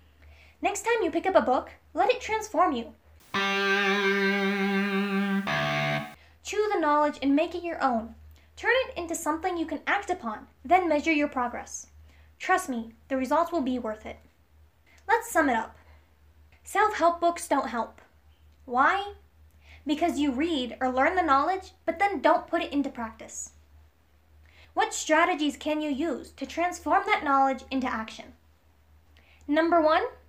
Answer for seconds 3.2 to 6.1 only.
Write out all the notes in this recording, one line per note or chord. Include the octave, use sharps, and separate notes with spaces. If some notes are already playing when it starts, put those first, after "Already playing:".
G3
D2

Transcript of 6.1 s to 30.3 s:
Chew the knowledge and make it your own. Turn it into something you can act upon, then measure your progress. Trust me, the results will be worth it. Let's sum it up. Self help books don't help. Why? Because you read or learn the knowledge, but then don't put it into practice. What strategies can you use to transform that knowledge into action? Number one,